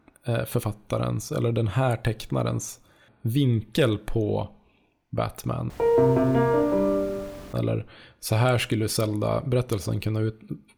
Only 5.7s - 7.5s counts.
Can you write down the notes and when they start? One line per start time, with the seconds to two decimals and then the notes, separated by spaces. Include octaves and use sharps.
5.80 A#4
5.98 C3
6.16 C3
6.35 A#3
6.54 D4
6.72 G3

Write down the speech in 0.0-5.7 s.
eh, författarens eller den här tecknarens vinkel på Batman.